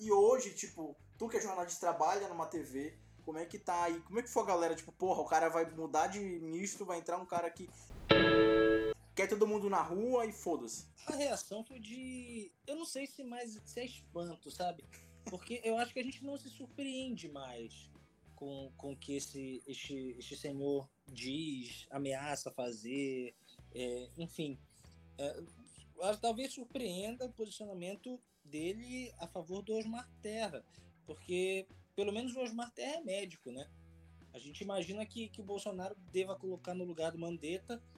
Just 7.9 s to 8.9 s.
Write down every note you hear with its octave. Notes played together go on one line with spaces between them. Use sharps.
E4 A4 C#5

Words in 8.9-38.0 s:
quer todo mundo na rua e foda-se. A reação foi de. Eu não sei se mais se é espanto, sabe? Porque eu acho que a gente não se surpreende mais com, o que esse, este, este senhor diz, ameaça fazer, é, enfim. É, talvez surpreenda o posicionamento dele a favor do Osmar Terra, porque pelo menos o Osmar Terra é médico, né? A gente imagina que, que o Bolsonaro deva colocar no lugar do Mandetta,